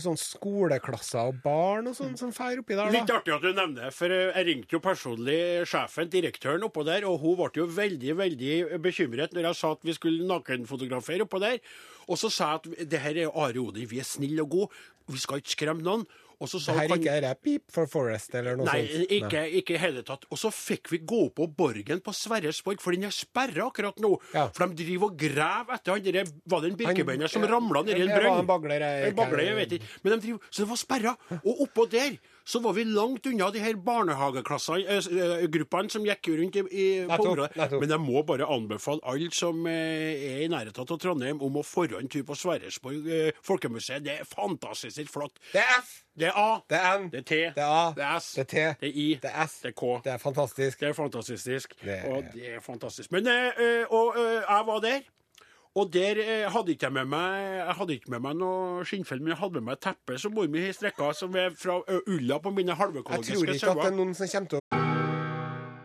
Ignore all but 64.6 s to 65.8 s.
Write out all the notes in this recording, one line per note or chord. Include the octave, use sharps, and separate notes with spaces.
B2 D#3 G4 E6 C#7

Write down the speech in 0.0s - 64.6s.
sånn skoleklasser og barn og sånn som fær oppi der, da? Litt artig at du nevner det, for eh, jeg ringte jo personlig sjefen, direktøren oppå der, og hun ble jo veldig veldig bekymret når jeg sa at vi skulle nakenfotografere oppå der. Og så sa jeg at det her er Are Odin, vi er snille og gode, vi skal ikke skremme noen. Og så sa Her hun, ikke er det Peep for Forest eller noe Nei, sånt? ikke, ikke i hele tatt. Og så fikk vi gå på Borgen på Sverresborg, for den er sperra akkurat nå. Ja. For de driver og graver etter han der, Var det en birkebeiner som ramla nedi en det brønn? en bagler, jeg- En jeg vet ikke. Men de driver, så det var sperra. Og oppå der så var vi langt unna de her barnehageklassene, eh, eh, gruppene som gikk rundt i, i, på området. Men jeg må bare anbefale alle som eh, er i nærheten av Trondheim, om å forhånd en tur på Sverresborg eh, folkemuseet. Det er fantastisk flott. Det er F, Det er A. det er N, Det er T. det er A, Det er S. det er T, Det er I. det er S, Det er K. det er fantastisk. Det er fantastisk. Det er- Og det er fantastisk. Men eh, eh, og, eh, jeg var der. Og der eh, hadde ikke jeg med meg Jeg hadde ikke med meg noe skinnfell, men jeg hadde med meg et teppe som mor mi strekka, som er fra ulla på mine Jeg tror ikke at det er noen som kommer til